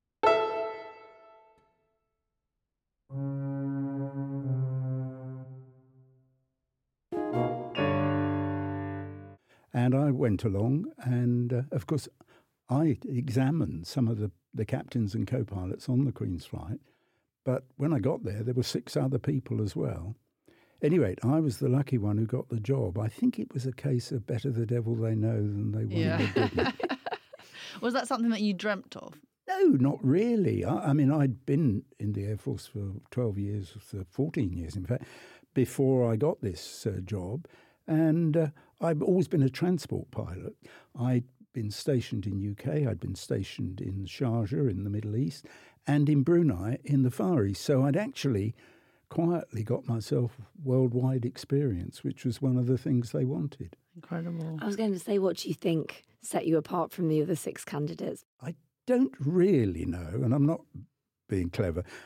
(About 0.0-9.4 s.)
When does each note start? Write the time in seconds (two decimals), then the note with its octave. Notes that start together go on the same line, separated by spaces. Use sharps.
0.23 A4 E5
3.15 C#3
4.48 C3
7.12 D#4 F4 G#4
7.33 B2 A#3 F5
7.75 G2 D3 C#5 D5 D#7 F7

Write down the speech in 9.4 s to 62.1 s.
And I went along, and uh, of course, I examined some of the, the captains and co pilots on the Queen's flight. But when I got there, there were six other people as well. Anyway, I was the lucky one who got the job. I think it was a case of better the devil they know than they want Yeah. they. Was that something that you dreamt of? No, not really. I, I mean, I'd been in the Air Force for 12 years, uh, 14 years, in fact, before I got this uh, job. And uh, I've always been a transport pilot. I'd been stationed in UK, I'd been stationed in Sharjah in the Middle East, and in Brunei in the Far East. So I'd actually quietly got myself worldwide experience, which was one of the things they wanted. Incredible. I was going to say, what do you think set you apart from the other six candidates? I don't really know, and I'm not being clever,